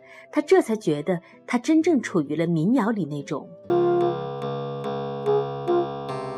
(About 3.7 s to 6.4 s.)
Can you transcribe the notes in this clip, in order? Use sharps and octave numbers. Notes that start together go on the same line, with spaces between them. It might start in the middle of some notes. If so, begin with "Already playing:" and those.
Already playing: C#2 F3 F4
C#2
C#2
C#2
C#2 G#4
C#2 F4
C3